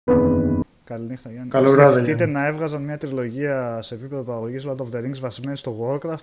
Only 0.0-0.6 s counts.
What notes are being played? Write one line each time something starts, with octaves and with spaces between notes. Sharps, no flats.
F#1 E2 C3 D#3 B4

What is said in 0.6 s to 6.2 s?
καληνύχτα Γιάννη. Καλό βράδυ, Σκεφτείτε Γιάννη. να έβγαζαν μια τριλογία σε επίπεδο παραγωγής Lord of the Rings βασισμένη στο Warcraft.